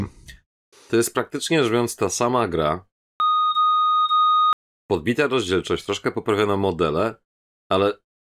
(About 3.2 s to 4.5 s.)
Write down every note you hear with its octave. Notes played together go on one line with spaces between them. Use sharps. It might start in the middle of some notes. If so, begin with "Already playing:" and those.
Already playing: D#6
D#6
D#6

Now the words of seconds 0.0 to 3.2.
tam. To jest praktycznie rzecz biorąc ta sama gra,